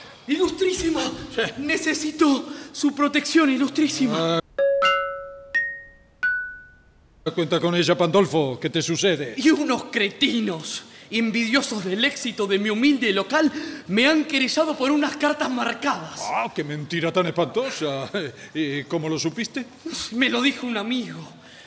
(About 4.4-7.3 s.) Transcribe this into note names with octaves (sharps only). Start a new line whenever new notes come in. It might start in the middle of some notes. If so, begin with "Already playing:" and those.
C#5
E6 F#6 C7 F7
A#6
F#6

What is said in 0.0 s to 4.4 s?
Ilustrísima, necesito su protección, ilustrísima.